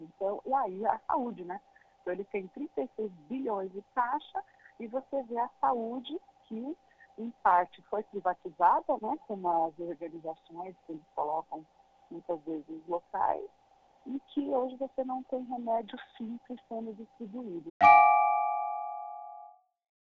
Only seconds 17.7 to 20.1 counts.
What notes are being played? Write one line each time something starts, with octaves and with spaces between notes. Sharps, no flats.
F5 F#5 G#5 D6 D7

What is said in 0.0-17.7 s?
Então, e aí a saúde, né? Então ele tem 36 bilhões de taxa e você vê a saúde que, em parte, foi privatizada, né? Com as organizações que eles colocam muitas vezes locais, e que hoje você não tem remédio simples sendo distribuído.